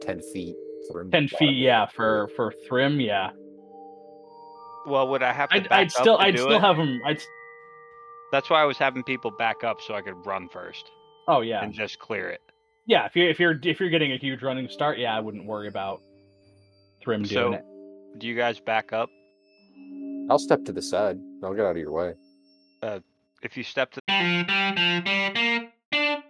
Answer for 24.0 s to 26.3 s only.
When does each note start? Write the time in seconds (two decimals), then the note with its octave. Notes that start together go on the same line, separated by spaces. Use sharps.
24.09 G3
24.20 F3
24.49 G3
24.77 F3
25.06 G3
25.35 A#3
25.93 D4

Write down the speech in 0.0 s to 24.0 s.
ten feet, for him- 10 feet yeah for for Thrym yeah Well, would I have to i'd, back I'd up still to i'd do still it? have him i'd That's why I was having people back up so I could run first oh yeah and just clear it. yeah if you're if you're if you're getting a huge running start yeah i wouldn't worry about Thrym doing So, it do you guys back up? I'll step to the side. I'll get out of your way. If you step to